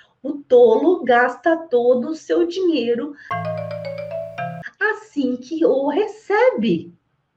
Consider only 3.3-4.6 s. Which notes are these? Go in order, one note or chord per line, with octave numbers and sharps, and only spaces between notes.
A2 E3 F5
D#5
D5
D5
C#5
D5
E5
C3 E3 F5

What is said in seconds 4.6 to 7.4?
assim que o recebe.